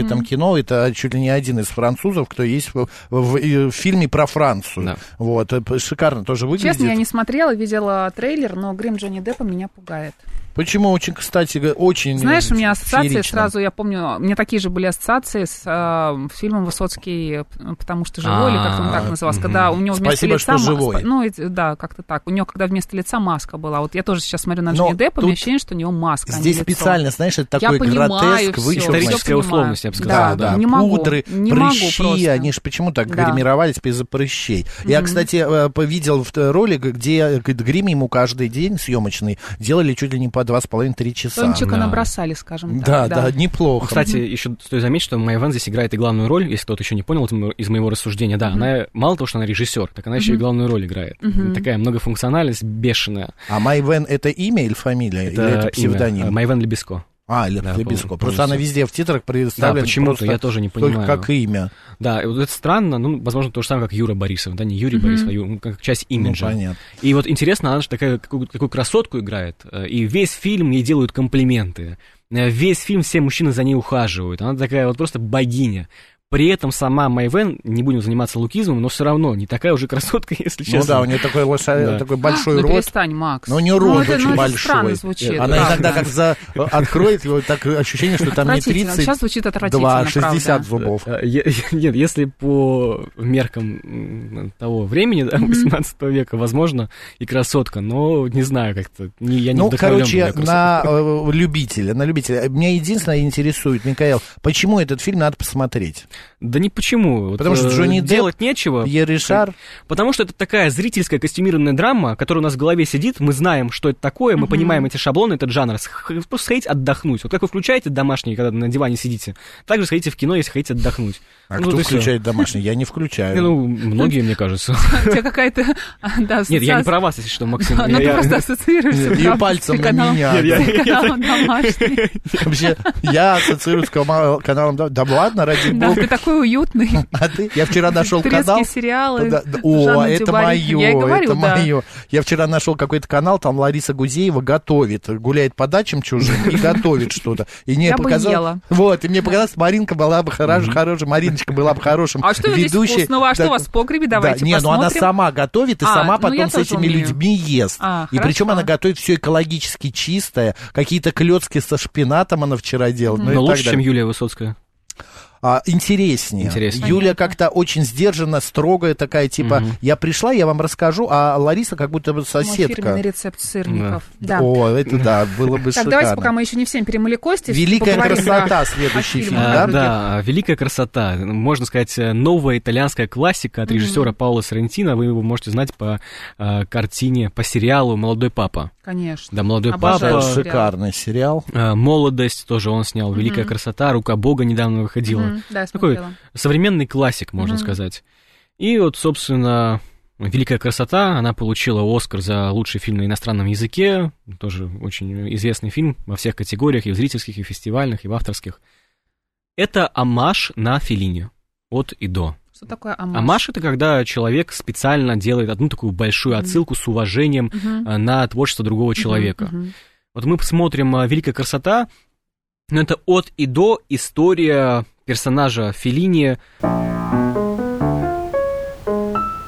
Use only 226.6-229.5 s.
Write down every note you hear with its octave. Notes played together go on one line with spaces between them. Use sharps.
A#1
B2
G#3
B3
D2
F4
C#5
G#3
E6